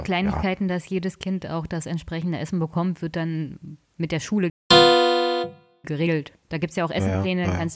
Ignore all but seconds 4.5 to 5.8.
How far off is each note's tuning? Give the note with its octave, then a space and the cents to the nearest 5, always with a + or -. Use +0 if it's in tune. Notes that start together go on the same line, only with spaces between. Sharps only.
B3 +0 F4 +0